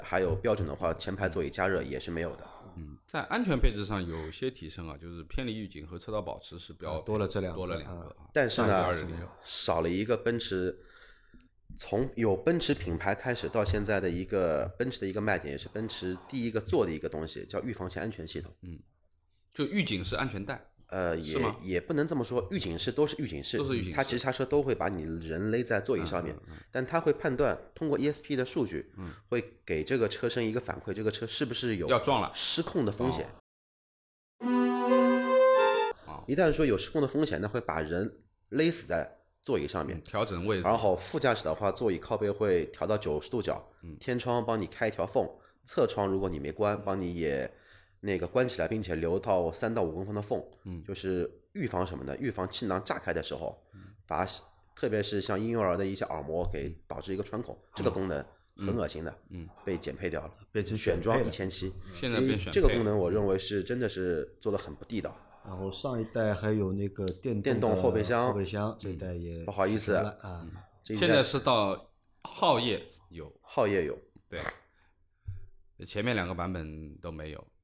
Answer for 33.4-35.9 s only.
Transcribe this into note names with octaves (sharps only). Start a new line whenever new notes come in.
B3 G4
C5
G#4 A#4 A5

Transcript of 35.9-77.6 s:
啊，一旦说有失控的风险，那会把人勒死在座椅上面。调整位置，然后副驾驶的话，座椅靠背会调到九十度角，天窗帮你开一条缝，侧窗如果你没关，帮你也那个关起来，并且留到三到五公分的缝，嗯，就是预防什么呢？预防气囊炸开的时候，把特别是像婴幼儿的一些耳膜给导致一个穿孔，这个功能很恶心的，嗯，被减配掉了，变成选装一千七，现在变选这个功能我认为是真的是做的很不地道。然后上一代还有那个电电动后备箱。后备箱这一代也不好意思了啊，现在是到皓夜有，皓夜有，对，前面两个版本都没有